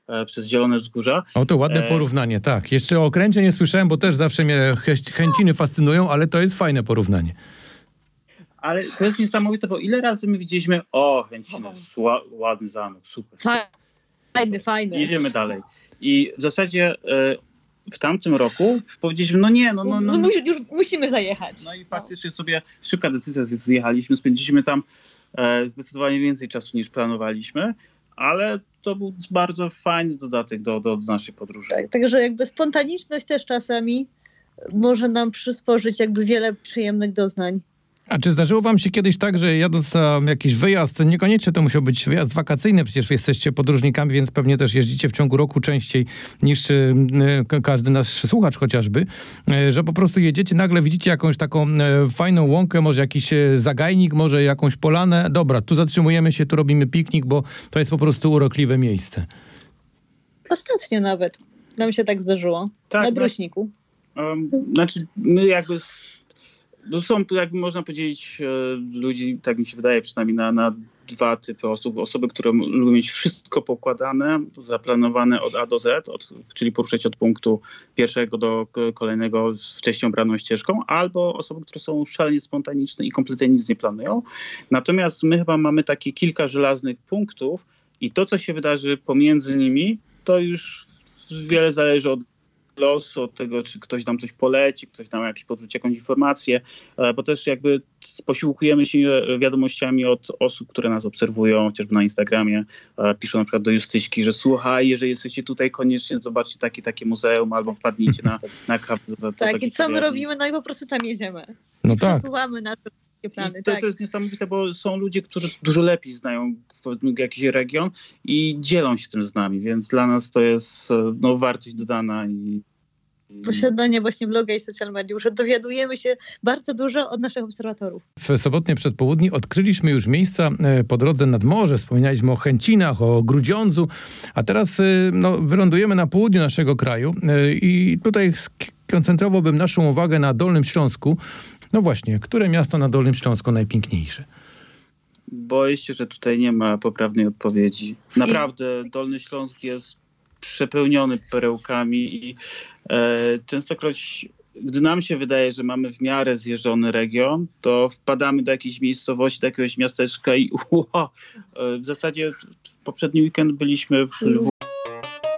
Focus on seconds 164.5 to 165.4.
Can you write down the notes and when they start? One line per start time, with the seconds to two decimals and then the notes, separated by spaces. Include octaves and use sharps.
164.61 C#5
164.85 A#2
165.03 D4
165.24 D#4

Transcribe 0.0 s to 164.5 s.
przez zielone wzgórza. O, to ładne porównanie, tak. Jeszcze o okręcie nie słyszałem, bo też zawsze mnie chę- chęciny fascynują, ale to jest fajne porównanie. Ale to jest niesamowite, bo ile razy my widzieliśmy, o, Chęciny, ła, ładny zamek, super. Fajny, fajny. Jedziemy dalej. I w zasadzie e, w tamtym roku powiedzieliśmy, no nie, no, no, no, No, już musimy zajechać. No i faktycznie sobie szybka decyzja, zjechaliśmy, spędziliśmy tam e, zdecydowanie więcej czasu niż planowaliśmy, ale to był bardzo fajny dodatek do, do, do naszej podróży. Tak, także jakby spontaniczność też czasami może nam przysporzyć jakby wiele przyjemnych doznań. A czy zdarzyło wam się kiedyś tak, że jadąc na jakiś wyjazd, niekoniecznie to musiał być wyjazd wakacyjny, przecież wy jesteście podróżnikami, więc pewnie też jeździcie w ciągu roku częściej niż y, y, każdy nasz słuchacz chociażby, y, że po prostu jedziecie, nagle widzicie jakąś taką y, fajną łąkę, może jakiś y, zagajnik, może jakąś polanę. Dobra, tu zatrzymujemy się, tu robimy piknik, bo to jest po prostu urokliwe miejsce. Ostatnio nawet nam się tak zdarzyło. Tak, na no. Bruśniku. Um, znaczy, my jakby. No są, jakby można powiedzieć, e, ludzi, tak mi się wydaje, przynajmniej na, na dwa typy osób. Osoby, które lubią mieć wszystko pokładane, zaplanowane od A do Z, od, czyli poruszać od punktu pierwszego do kolejnego wcześniej obraną ścieżką, albo osoby, które są szalenie spontaniczne i kompletnie nic nie planują. Natomiast my chyba mamy takie kilka żelaznych punktów i to, co się wydarzy pomiędzy nimi, to już wiele zależy od losu, od tego, czy ktoś nam coś poleci, ktoś nam jakiś podrzuci jakąś informację, e, bo też jakby posiłkujemy się e, wiadomościami od osób, które nas obserwują, chociażby na Instagramie, e, piszą na przykład do Justyśki, że słuchaj, jeżeli jesteście tutaj, koniecznie zobaczcie takie, takie muzeum, albo wpadnijcie na, na kawę. Tak, i co my robimy? No i po prostu tam jedziemy. No tak. Przesuwamy nasze wszystkie plany. To, tak. to jest niesamowite, bo są ludzie, którzy dużo lepiej znają powiedzmy, jakiś region i dzielą się tym z nami, więc dla nas to jest e, no, wartość dodana i, Posiadanie właśnie bloga i social mediów, że dowiadujemy się bardzo dużo od naszych obserwatorów. W sobotnie przedpołudni odkryliśmy już miejsca e, po drodze nad morze. Wspominaliśmy o Chęcinach, o Grudziądzu, a teraz e, no, wylądujemy na południu naszego kraju i tutaj skoncentrowałbym naszą uwagę na Dolnym Śląsku. No właśnie, które miasto na Dolnym Śląsku najpiękniejsze? Boję się, że tutaj nie ma poprawnej odpowiedzi. Naprawdę Dolny Śląsk jest przepełniony perełkami i e, częstokroć, gdy nam się wydaje, że mamy w miarę zjeżdżony region, to wpadamy do jakiejś miejscowości, do jakiegoś miasteczka i wow, e, w zasadzie w poprzedni weekend byliśmy w Lwówku.